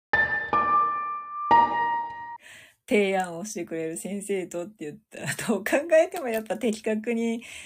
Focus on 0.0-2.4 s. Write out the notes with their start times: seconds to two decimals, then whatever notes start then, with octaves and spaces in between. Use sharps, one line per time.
0.13 A6
0.53 D6
1.51 A#5